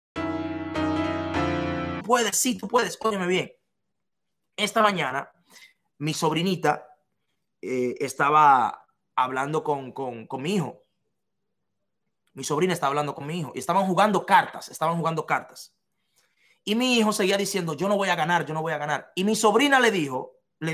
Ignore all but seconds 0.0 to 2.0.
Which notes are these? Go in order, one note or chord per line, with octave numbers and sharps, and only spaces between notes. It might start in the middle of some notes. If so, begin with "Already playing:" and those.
F#2 D#3 E4
F#2 D#3 D#4
E4
D#4
F2 D3 F3 E4